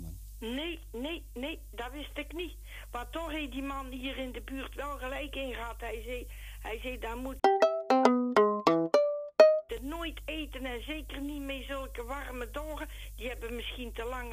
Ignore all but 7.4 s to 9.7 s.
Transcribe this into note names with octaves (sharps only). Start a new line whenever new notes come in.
G4
E5
C4
B3
G#3
E3
D5
D#5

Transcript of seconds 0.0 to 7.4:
man. Nee, nee, nee, dat wist ik niet. Maar toch heeft die man hier in de buurt wel gelijk in gehad. Hij zei, hij zei, daar moet